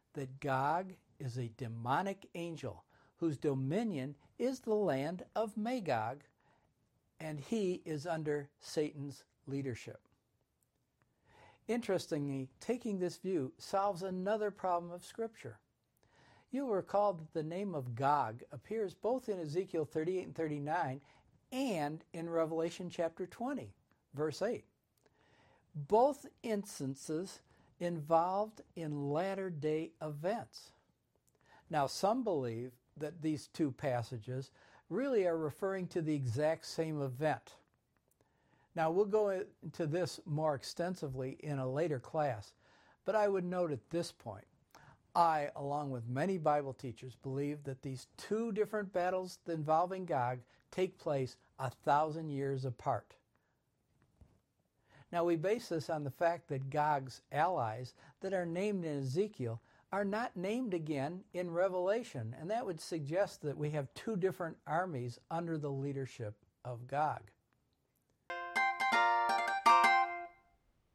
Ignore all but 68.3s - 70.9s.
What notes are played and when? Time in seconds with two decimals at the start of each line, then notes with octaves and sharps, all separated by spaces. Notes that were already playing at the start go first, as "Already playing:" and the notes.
Already playing: F4 C5
68.56 G5 C6
68.80 G5 C6
68.92 F4 A#4 D5 F5 A#5
69.29 G5
69.38 F5
69.48 G5
69.66 F4 C5 A#5 D6
69.84 G5 C6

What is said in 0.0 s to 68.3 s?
that Gog is a demonic angel whose dominion is the land of Magog, and he is under Satan's leadership. Interestingly, taking this view solves another problem of Scripture. You'll recall that the name of Gog appears both in Ezekiel 38 and 39 and in Revelation chapter 20, verse 8. Both instances involved in latter day events. Now, some believe that these two passages really are referring to the exact same event. Now, we'll go into this more extensively in a later class, but I would note at this point I, along with many Bible teachers, believe that these two different battles involving Gog take place a thousand years apart. Now, we base this on the fact that Gog's allies that are named in Ezekiel are not named again in Revelation, and that would suggest that we have two different armies under the leadership of Gog.